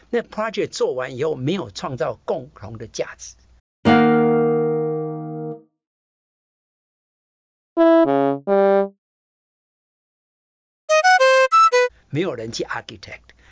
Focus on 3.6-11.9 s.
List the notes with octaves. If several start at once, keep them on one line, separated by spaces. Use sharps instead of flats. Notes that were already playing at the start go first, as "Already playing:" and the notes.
D#3 A#3 F5 F#5
E4
C#3
G3
D#5
F#5
C5
E6
B4